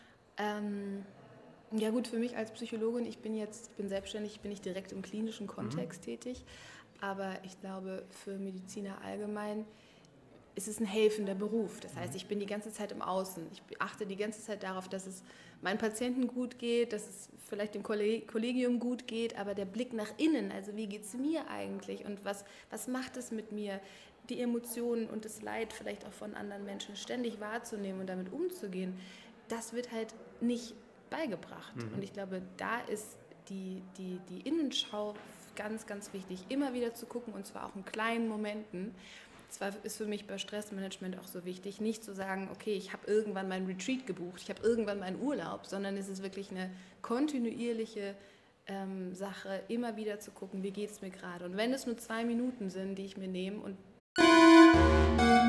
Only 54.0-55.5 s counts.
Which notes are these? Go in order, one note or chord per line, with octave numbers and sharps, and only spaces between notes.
E4 F4 F#6
D#2
A#3 F#5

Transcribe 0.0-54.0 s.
Ähm, ja gut, für mich als Psychologin, ich bin jetzt, ich bin selbstständig, bin ich direkt im klinischen Kontext mhm. tätig, aber ich glaube für Mediziner allgemein ist es ein helfender Beruf. Das heißt, ich bin die ganze Zeit im Außen. Ich achte die ganze Zeit darauf, dass es meinen Patienten gut geht, dass es vielleicht dem Kollegium gut geht, aber der Blick nach innen, also wie geht es mir eigentlich und was, was macht es mit mir, die Emotionen und das Leid vielleicht auch von anderen Menschen ständig wahrzunehmen und damit umzugehen, das wird halt nicht beigebracht. Mhm. Und ich glaube, da ist die, die, die Innenschau ganz, ganz wichtig, immer wieder zu gucken und zwar auch in kleinen Momenten zwar ist für mich bei Stressmanagement auch so wichtig, nicht zu sagen, okay, ich habe irgendwann meinen Retreat gebucht, ich habe irgendwann meinen Urlaub, sondern es ist wirklich eine kontinuierliche ähm, Sache, immer wieder zu gucken, wie geht es mir gerade. Und wenn es nur zwei Minuten sind, die ich mir nehme und